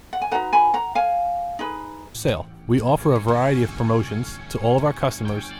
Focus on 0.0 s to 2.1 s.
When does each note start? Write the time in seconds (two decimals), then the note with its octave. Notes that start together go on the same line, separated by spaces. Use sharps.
0.13 F#5
0.22 G#5
0.31 D#4 F#4 B4 F#5 A#5
0.53 G#5 B5
0.74 F#5 A#5
0.95 F5 G#5
1.59 D#4 G#4 B4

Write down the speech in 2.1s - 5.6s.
sale. We offer a variety of promotions to all of our customers.